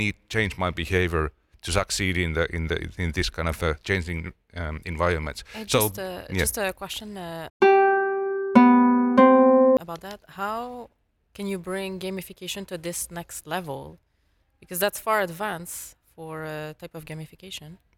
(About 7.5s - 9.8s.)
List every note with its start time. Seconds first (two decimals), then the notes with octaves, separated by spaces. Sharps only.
7.62 G4
8.55 B3
9.17 C4